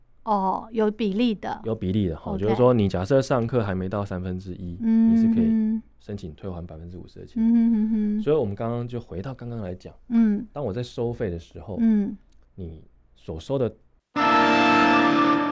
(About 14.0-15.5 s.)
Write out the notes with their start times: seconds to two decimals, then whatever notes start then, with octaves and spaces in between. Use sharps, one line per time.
14.16 A#3 D4 E4 A5 E6
14.92 D6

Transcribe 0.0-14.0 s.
哦，有比例的，有比例的哈。就是说，你假设上课还没到三分之一，嗯，你是可以嗯申请退还百分之五十的钱。嗯嗯嗯所以，我们刚刚就回到刚刚来讲，嗯。当我在收费的时候，嗯。你所收的